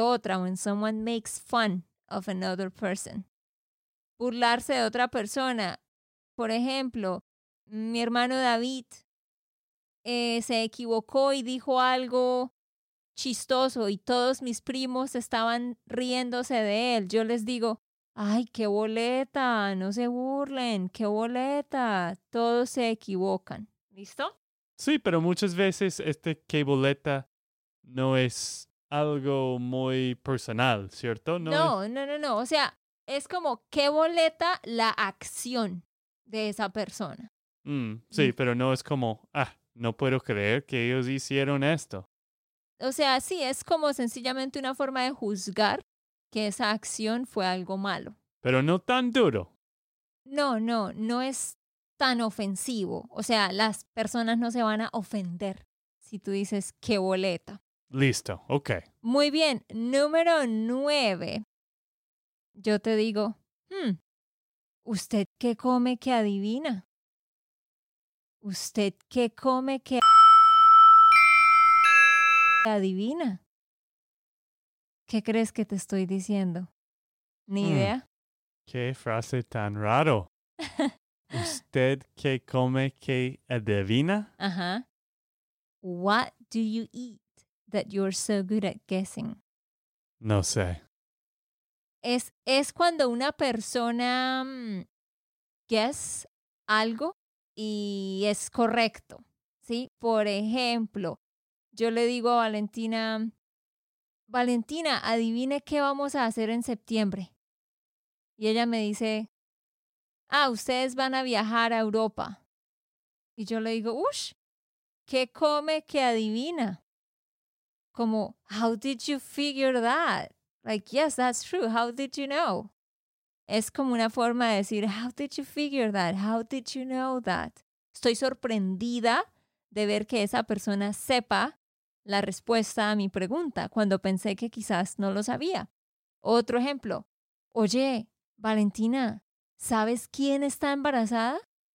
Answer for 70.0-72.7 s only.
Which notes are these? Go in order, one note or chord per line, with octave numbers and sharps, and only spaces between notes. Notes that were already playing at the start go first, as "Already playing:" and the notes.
E6
C7 D7
G#6 E7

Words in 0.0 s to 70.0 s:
otra, when someone makes fun of another person. Burlarse de otra persona. Por ejemplo, mi hermano David eh, se equivocó y dijo algo chistoso y todos mis primos estaban riéndose de él. Yo les digo, ay, qué boleta, no se burlen, qué boleta, todos se equivocan. ¿Listo? Sí, pero muchas veces este que boleta no es algo muy personal, ¿cierto? No. No, no, no, no. O sea, es como qué boleta la acción de esa persona. Mm, sí, pero no es como, ah, no puedo creer que ellos hicieron esto. O sea, sí, es como sencillamente una forma de juzgar que esa acción fue algo malo. Pero no tan duro. No, no, no es tan ofensivo. O sea, las personas no se van a ofender si tú dices qué boleta. Listo, ok. Muy bien, número nueve. Yo te digo, hmm, ¿usted qué come que adivina? ¿Usted qué come que